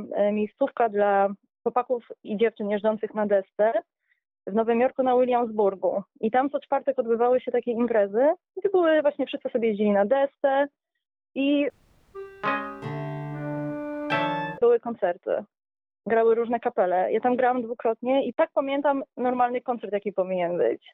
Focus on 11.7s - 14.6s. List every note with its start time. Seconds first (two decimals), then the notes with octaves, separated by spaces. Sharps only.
12.15 G4
12.44 G#3 C#4 D#5
12.82 D3 A3
13.34 D4
14.10 D#3 F3 C#5 E5 G5 A5